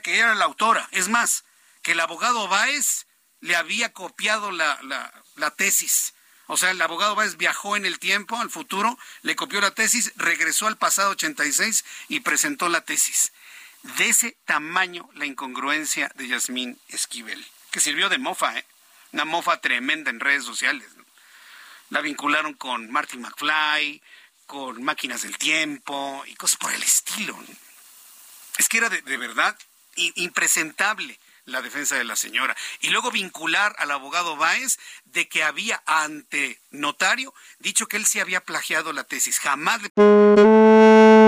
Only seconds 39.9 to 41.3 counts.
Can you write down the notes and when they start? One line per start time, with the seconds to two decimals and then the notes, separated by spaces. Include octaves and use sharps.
39.98 G#3
40.37 G#3
40.44 A3